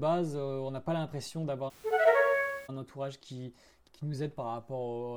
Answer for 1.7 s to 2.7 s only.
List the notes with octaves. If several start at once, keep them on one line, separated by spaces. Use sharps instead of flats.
A4
F#5
E5
A#4
C#5